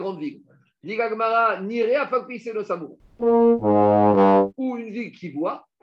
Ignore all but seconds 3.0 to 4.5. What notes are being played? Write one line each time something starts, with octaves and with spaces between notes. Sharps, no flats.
A#3
G#2
G2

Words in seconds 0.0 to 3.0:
grande ville. Hafakpiché no Samour.